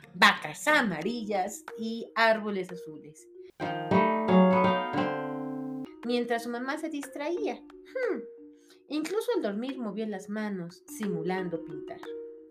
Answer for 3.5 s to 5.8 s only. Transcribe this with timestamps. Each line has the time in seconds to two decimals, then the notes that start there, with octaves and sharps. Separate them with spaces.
3.60 D#3 F3 G5
3.91 G3 A3 D#4 D#5
4.28 F#3 G#4 F5
4.51 B3 A4
4.64 D#4 F5 G5
4.93 D3 C4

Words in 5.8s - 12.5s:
mientras su mamá se distraía. Hmm. Incluso al dormir movía las manos, simulando pintar.